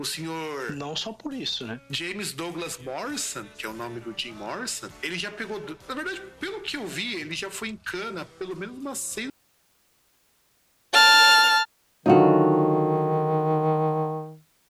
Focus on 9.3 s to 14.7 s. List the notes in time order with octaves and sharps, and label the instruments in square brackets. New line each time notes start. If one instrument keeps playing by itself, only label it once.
[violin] A5 F6
[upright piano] D3 F#3 [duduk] D#3 [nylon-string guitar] D#4 F4 F#4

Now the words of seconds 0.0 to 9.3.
O senhor. Não só por isso, né? James Douglas Morrison, que é o nome do Jim Morrison, ele já pegou. Na verdade, pelo que eu vi, ele já foi em cana pelo menos umas seis